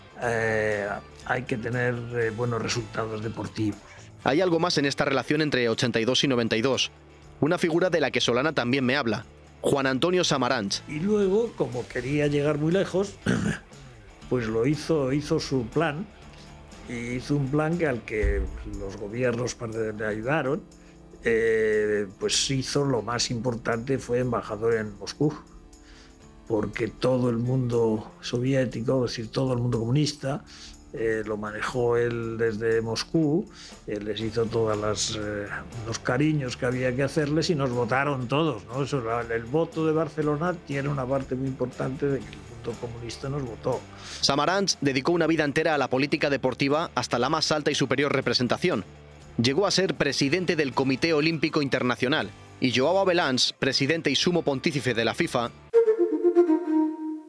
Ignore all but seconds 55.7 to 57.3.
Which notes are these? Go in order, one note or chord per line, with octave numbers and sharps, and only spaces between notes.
A#4
A4
F4
D#4
F4
F4
D#4
D#4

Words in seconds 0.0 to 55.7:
eh, hay que tener eh, buenos resultados deportivos. Hay algo más en esta relación entre 82 y 92, una figura de la que Solana también me habla, Juan Antonio Samaranch. Y luego, como quería llegar muy lejos, pues lo hizo, hizo su plan. Y hizo un plan al que los gobiernos le ayudaron, eh, pues hizo lo más importante, fue embajador en Moscú. Porque todo el mundo soviético, es decir, todo el mundo comunista, eh, lo manejó él desde Moscú, él les hizo todos eh, los cariños que había que hacerles y nos votaron todos. ¿no? Eso, el voto de Barcelona tiene una parte muy importante de que el mundo comunista nos votó. Samaranch dedicó una vida entera a la política deportiva hasta la más alta y superior representación. Llegó a ser presidente del Comité Olímpico Internacional y Joao Abelans, presidente y sumo pontífice de la FIFA,